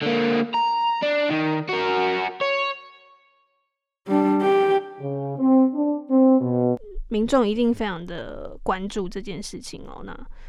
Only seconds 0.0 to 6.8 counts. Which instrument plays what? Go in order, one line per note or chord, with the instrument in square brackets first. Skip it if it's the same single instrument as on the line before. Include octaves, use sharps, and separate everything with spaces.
[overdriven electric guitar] D3 A#3
A#5
D4
D#3
F#4 A#4
C#5
[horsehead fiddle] G3 D4
G4 G5
[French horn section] C#3
C4
D4
C4
B2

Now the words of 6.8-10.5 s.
民众一定非常的关注这件事情哦。那